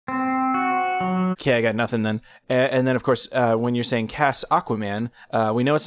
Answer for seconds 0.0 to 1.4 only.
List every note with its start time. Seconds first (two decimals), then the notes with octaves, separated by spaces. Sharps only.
0.08 C4
0.54 F#4
1.01 F#3